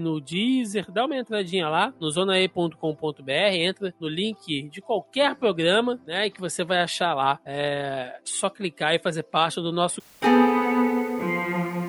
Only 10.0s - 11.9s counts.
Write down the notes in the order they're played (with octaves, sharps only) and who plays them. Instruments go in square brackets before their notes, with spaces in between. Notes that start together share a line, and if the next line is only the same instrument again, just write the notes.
[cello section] B3 [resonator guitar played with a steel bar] C4 G#4 A4
[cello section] F3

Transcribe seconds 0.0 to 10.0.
no Deezer, dá uma entradinha lá no zonae.com.br, entra no link de qualquer programa, né, que você vai achar lá. É só clicar e fazer parte do nosso